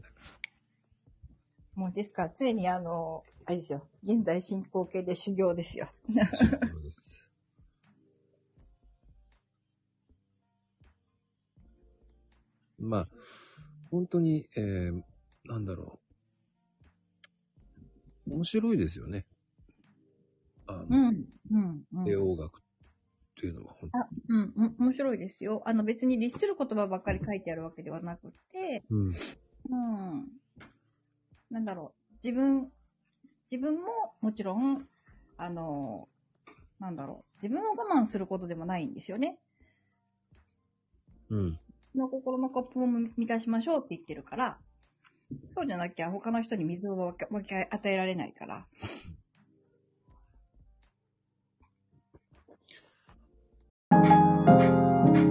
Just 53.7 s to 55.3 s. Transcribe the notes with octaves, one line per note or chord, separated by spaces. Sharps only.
F2 D#3 G#3 G#5
G#5
F2 C3 F3 G#3 F5
F2 C#3 G#3 D#4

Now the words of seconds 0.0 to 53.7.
だからもうですから、常にあの、あれですよ。現在進行形で修行ですよ。そうです。まあ、本当に、えー、なんだろう。面白いですよね。あうの、ん。うん。うん。帝王学っていうのは本当あ、うん、うん面白いですよ。あの別に律する言葉ばっかり書いてあるわけではなくて、うん。うん。なんだろう。自分、自分ももちろん、あの、なんだろう。自分を我慢することでもないんですよね。うん。の心のコップを満たしましょうって言ってるから、そうじゃなきゃ他の人に水を分け分け与えられないから。